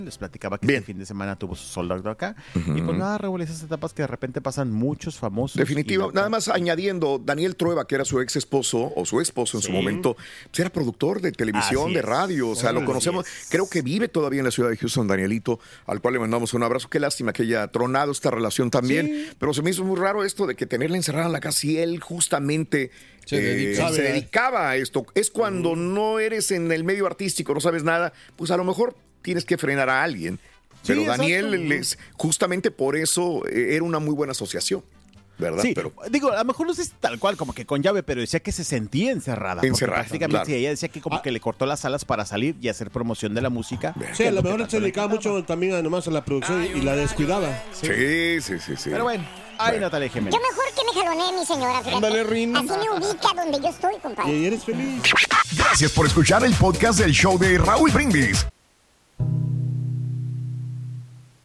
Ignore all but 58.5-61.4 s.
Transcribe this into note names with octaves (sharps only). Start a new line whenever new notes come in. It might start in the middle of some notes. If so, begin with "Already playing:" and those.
B2 D#3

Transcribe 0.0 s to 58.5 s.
Les platicaba que Bien. este fin de semana tuvo su soldado acá. Y pues nada, Raúl, esas etapas que de repente pasan muchos famosos. Definitivo. Nada más añadiendo, Daniel Trueba, que era su ex esposo o su esposo en su momento, pues era productor de televisión, Así de es. radio, o sea, lo conocemos. es. Creo que vive todavía en la ciudad de Houston, Danielito, al cual le mandamos un abrazo. Qué lástima que haya tronado esta relación también. Pero se me hizo muy raro esto de que tenerla encerrada en la casa y él justamente Se eh, dedica. se dedicaba a esto. Es cuando no eres en el medio artístico, no sabes nada, pues a lo mejor tienes que frenar a alguien. Pero Sí, Daniel, les- justamente por eso eh, era una muy buena asociación, ¿verdad? Sí, Pero digo, a lo mejor no sé si tal cual como que con llave, pero decía que se sentía encerrada. Encerrada, Prácticamente claro. sí, ella decía que como Ah. que le cortó las alas para salir y hacer promoción de la música. Sí, a lo mejor se dedicaba mucho también a nomás a la producción y la descuidaba. sí, sí, sí, sí. Pero bueno, ay, Natalia Jiménez. Yo mejor que me jalonee mi señora, fíjate. Ándale, Rin. Así me ubica donde yo estoy, compadre. Y eres feliz. Gracias por escuchar el podcast del show de Raúl Brindis.